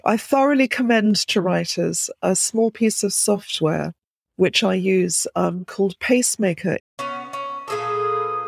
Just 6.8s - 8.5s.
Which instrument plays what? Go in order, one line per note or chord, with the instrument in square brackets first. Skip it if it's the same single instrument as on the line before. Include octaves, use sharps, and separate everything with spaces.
[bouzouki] B3 C#4
C#4
[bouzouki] A#2 G#4 A4 [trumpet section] B4 D#6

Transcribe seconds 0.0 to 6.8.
I thoroughly commend to writers a small piece of software which I use um, called Pacemaker.